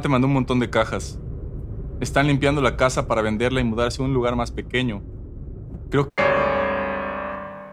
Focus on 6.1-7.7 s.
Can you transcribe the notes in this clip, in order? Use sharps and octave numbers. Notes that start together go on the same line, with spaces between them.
G#1 D2 G3 C#5 D5 C7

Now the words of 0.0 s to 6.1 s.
te mandó un montón de cajas. Están limpiando la casa para venderla y mudarse a un lugar más pequeño. Creo